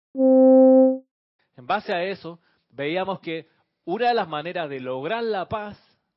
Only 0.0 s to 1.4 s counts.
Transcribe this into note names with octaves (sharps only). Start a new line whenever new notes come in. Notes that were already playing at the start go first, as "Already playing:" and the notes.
C4